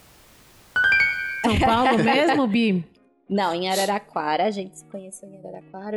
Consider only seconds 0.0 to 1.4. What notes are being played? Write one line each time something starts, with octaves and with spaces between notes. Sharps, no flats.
F#6
G6
D7
C#7